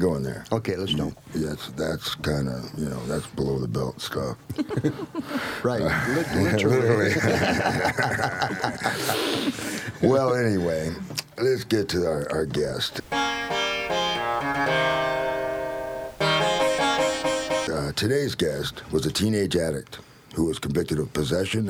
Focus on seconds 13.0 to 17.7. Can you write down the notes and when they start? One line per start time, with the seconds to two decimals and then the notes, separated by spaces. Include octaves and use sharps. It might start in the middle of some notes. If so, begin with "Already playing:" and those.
13.12 A#3 C#4
13.50 G3 A#3
13.90 F3 G#3
14.15 A#2
14.41 C#3
14.54 C#3
14.66 C3 D#3
16.20 D#3 G3
16.40 F3 G#3
16.60 C4 D#4
16.78 A#3 C#4
16.98 C4 D#4
17.24 C4 D#4
17.50 C4 D#4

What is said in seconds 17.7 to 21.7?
Uh, today's guest was a teenage addict who was convicted of possession